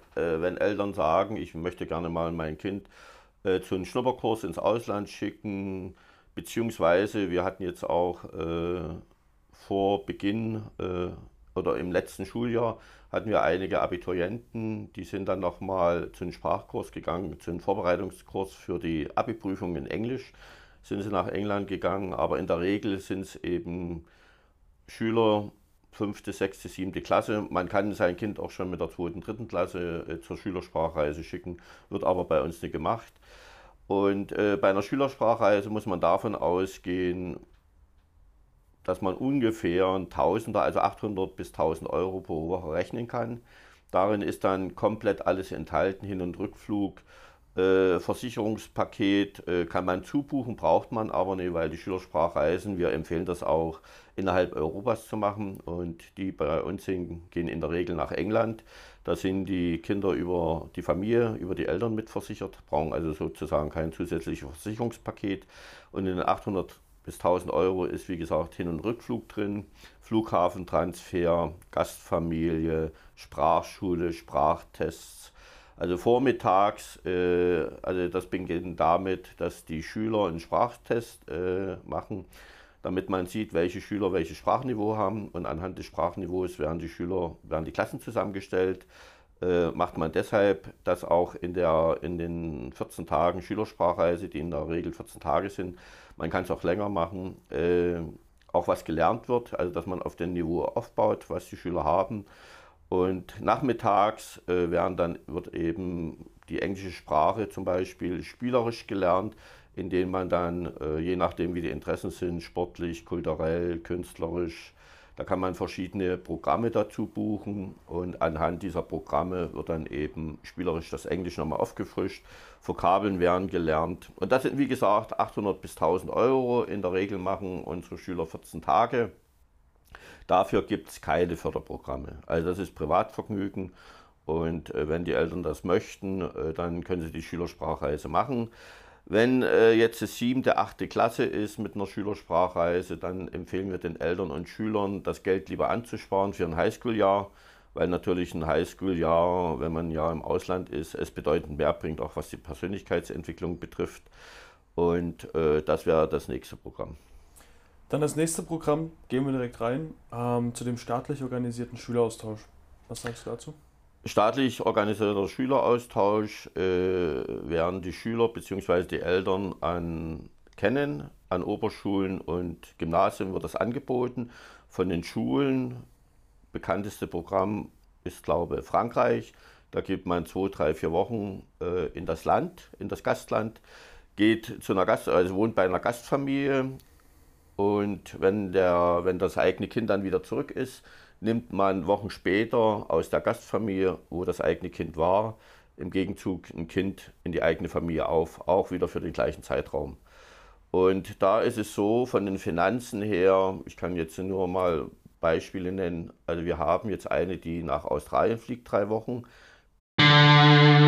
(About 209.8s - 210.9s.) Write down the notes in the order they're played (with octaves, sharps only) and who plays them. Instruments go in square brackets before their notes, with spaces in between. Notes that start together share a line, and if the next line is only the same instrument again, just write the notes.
[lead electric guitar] D3